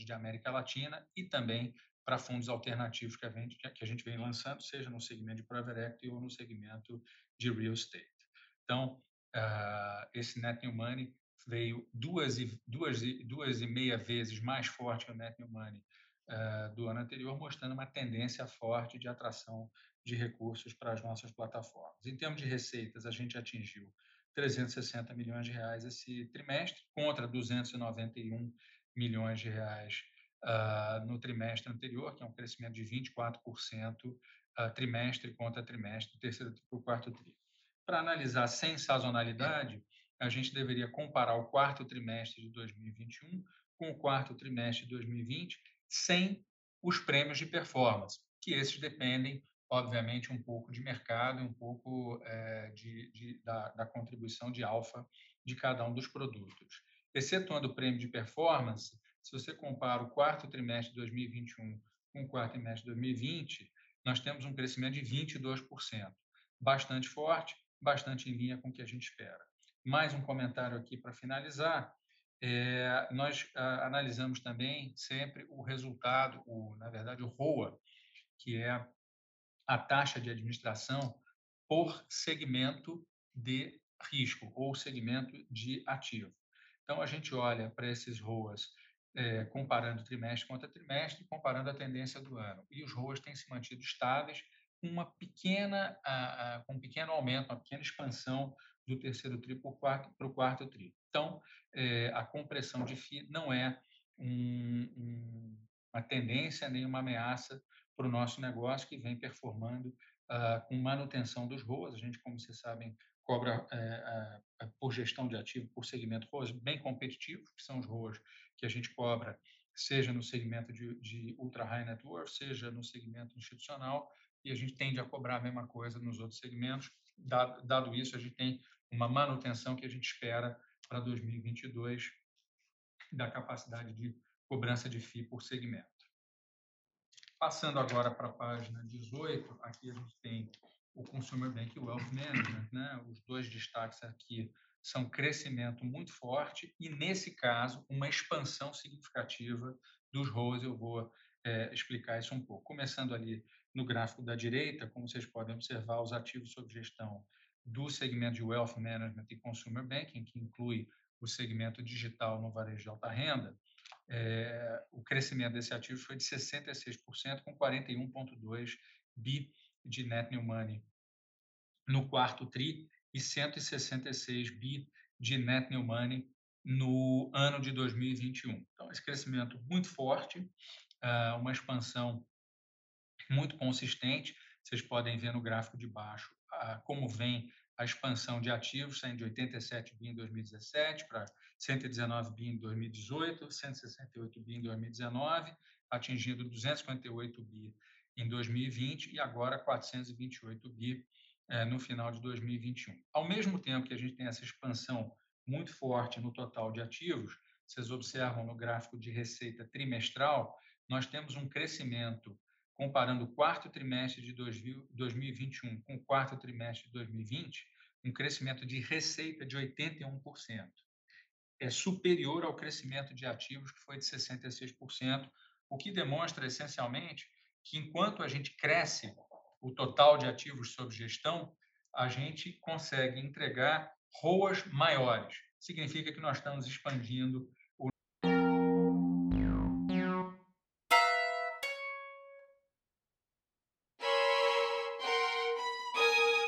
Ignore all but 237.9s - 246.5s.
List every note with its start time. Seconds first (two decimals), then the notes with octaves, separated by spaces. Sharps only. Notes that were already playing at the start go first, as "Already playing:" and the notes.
238.24 F2 A#4
239.31 G#1
239.89 F#3
240.91 B4 E5 F5 A#5
241.63 C#5
244.01 A#4 C#5 G#5 B5 C6 E6
245.01 A#4 F#5 G5 C6
245.56 B5
245.97 A#4 G#5 D#6 G#6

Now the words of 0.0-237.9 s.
de América Latina e também para fundos alternativos que a gente, que a gente vem lançando, seja no segmento de private equity ou no segmento de real estate. Então, uh, esse net new money veio duas e, duas, e, duas e meia vezes mais forte que o net new money uh, do ano anterior, mostrando uma tendência forte de atração de recursos para as nossas plataformas. Em termos de receitas, a gente atingiu 360 milhões de reais esse trimestre, contra 291 milhões de reais uh, no trimestre anterior, que é um crescimento de 24% uh, ah, trimestre contra trimestre, terceiro para o quarto trimestre. Para analisar sem sazonalidade, a gente deveria comparar o quarto trimestre de 2021 com o quarto trimestre de 2020, sem os prêmios de performance, que esses dependem obviamente, um pouco de mercado e um pouco é, de, de, da, da, contribuição de alfa de cada um dos produtos. Excetuando o prêmio de performance, se você compara o quarto trimestre de 2021 com o quarto trimestre de 2020, nós temos um crescimento de 22%, bastante forte, bastante em linha com o que a gente espera. Mais um comentário aqui para finalizar. É, nós a, analisamos também sempre o resultado, o, na verdade, o ROA, que é a taxa de administração por segmento de risco ou segmento de ativo. Então, a gente olha para esses ROAs é, comparando trimestre contra trimestre, comparando a tendência do ano. E os ROAs têm se mantido estáveis, com uma pequena, com um pequeno aumento, uma pequena expansão do terceiro tri para o quarto, quarto tri. Então, é, a compressão de FI não é um, um, uma tendência nem uma ameaça para o nosso negócio que vem performando uh, com manutenção dos ROAS. A gente, como vocês sabem, cobra é, é, por gestão de ativo por segmento ROAS bem competitivos, que são os ROAS que a gente cobra, seja no segmento de, de ultra high net worth, seja no segmento institucional, e a gente tende a cobrar a mesma coisa nos outros segmentos. Dado, dado isso, a gente tem uma manutenção que a gente espera para 2022 da capacidade de cobrança de FII por segmento. Passando agora para a página 18, aqui a gente tem o Consumer Bank e o Wealth Management, né? Os dois destaques aqui são crescimento muito forte e, nesse caso, uma expansão significativa dos ROAs. Eu vou é, explicar isso um pouco. Começando ali no gráfico da direita, como vocês podem observar, os ativos sob gestão do segmento de Wealth Management e Consumer Banking, que inclui o segmento digital no varejo de alta renda, é, o crescimento desse ativo foi de 66%, com 41,2 bi de net new money no quarto tri e 166 bi de net new money no ano de 2021. Então, esse crescimento muito forte, ah, uma expansão muito consistente. Vocês podem ver no gráfico de baixo como vem a expansão de ativos, saindo de 87 bi em 2017 para 119 bi em 2018, 168 bi em 2019, atingindo 258 bi em 2020 e agora 428 bi eh, no final de 2021. Ao mesmo tempo que a gente tem essa expansão muito forte no total de ativos, vocês observam no gráfico de receita trimestral, nós temos um crescimento comparando o quarto trimestre de 2021 com o quarto trimestre de 2020, um crescimento de receita de 81%. É superior ao crescimento de ativos, que foi de 66%, o que demonstra essencialmente que enquanto a gente cresce o total de ativos sob gestão, a gente consegue entregar ROAs maiores. Significa que nós estamos expandindo o